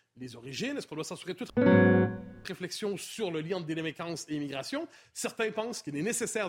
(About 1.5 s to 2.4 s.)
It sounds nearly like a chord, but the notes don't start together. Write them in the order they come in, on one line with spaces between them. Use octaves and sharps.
B3 C#4 F#3 G#2